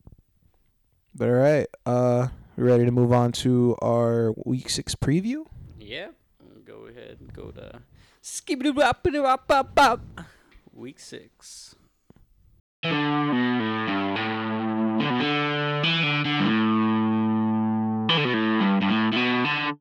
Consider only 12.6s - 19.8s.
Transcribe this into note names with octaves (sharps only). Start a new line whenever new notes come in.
E3
D3
B2
A2
G2
A2
D3
B2
D3
E3
D3
D3
G2
A2
E3
D3
B2
A2
G2
G2
A2
A2
B2
D3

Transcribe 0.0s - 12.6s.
But all right, uh, we ready to move on to our week six preview? Yep. Go ahead and go to skibbity. Week six.